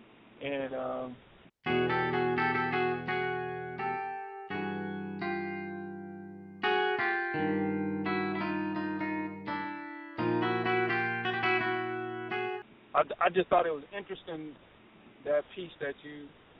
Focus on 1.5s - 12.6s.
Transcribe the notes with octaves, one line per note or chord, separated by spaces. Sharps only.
E2 B2 F#4 G#4
G4 A4
F#4 G#4
G4 A4
G4 A4
F#4 G#4
F#4 G#4
G4 A4
G2 E3 F#4 G#4
F4 G4
F#4 G#4
F4 G4
G2 D#3
E4 F#4
E4
D#4 F4
D#4 F4
D#4 F4
D4 E4
A#2 F3 D#4 F4
E4 F#4
E4 F#4
F4 G4
F#4
G4
E4 F#4
E4 F#4
F#4 G#4